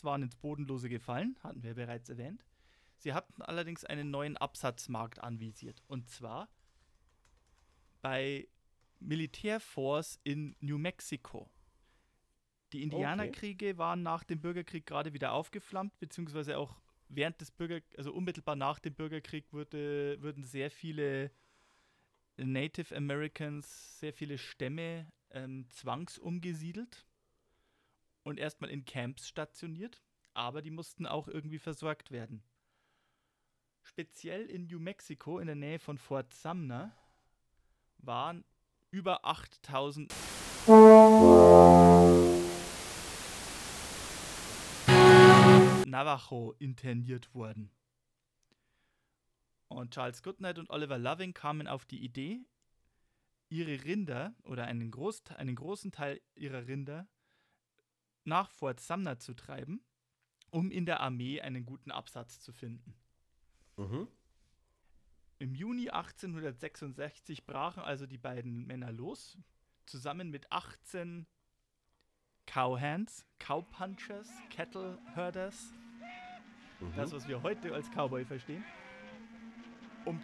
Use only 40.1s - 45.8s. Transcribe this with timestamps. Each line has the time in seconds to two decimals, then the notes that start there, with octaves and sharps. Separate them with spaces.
40.68 A3
41.21 F2
44.88 C2 F#4 G#4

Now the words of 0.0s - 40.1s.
waren ins Bodenlose gefallen, hatten wir bereits erwähnt. Sie hatten allerdings einen neuen Absatzmarkt anvisiert, und zwar bei Militärforce in New Mexico. Die Indianerkriege okay. waren nach dem Bürgerkrieg gerade wieder aufgeflammt, beziehungsweise auch während des Bürger, also unmittelbar nach dem Bürgerkrieg wurde, wurden sehr viele Native Americans, sehr viele Stämme ähm, zwangsumgesiedelt und erstmal in Camps stationiert, aber die mussten auch irgendwie versorgt werden. Speziell in New Mexico, in der Nähe von Fort Sumner, waren über 8000